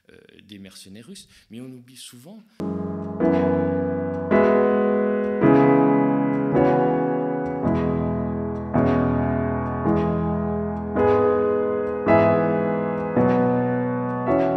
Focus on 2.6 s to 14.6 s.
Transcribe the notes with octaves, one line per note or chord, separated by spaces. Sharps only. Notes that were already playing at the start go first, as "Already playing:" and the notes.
Already playing: F#2 E3 G#3
F#2 E3 B3 E4
G#3 B3 F#4 E5
C#3 E3 G#3 B3 E4
C#3 E3 B3 F#4 C#5
E2 B2 G#3 E4
E2 B2 G#3 C#4
E2 E3 G#3
G#2 G#3 B3 G#4
G#2 E3 B3 G#4 E5
B2 F#3 B3 F#4
E3 C#4 F#4 C#5 E5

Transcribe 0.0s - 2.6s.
des mercenaires russes. Mais on oublie souvent